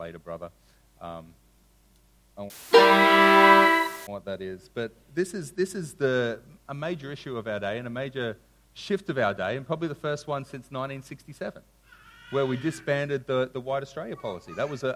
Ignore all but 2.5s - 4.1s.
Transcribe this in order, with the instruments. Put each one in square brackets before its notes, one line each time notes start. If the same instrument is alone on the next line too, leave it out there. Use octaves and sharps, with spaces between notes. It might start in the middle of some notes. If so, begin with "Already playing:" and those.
[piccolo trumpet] E4 [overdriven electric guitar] G4 D5 [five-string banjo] A#4 [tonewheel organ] B5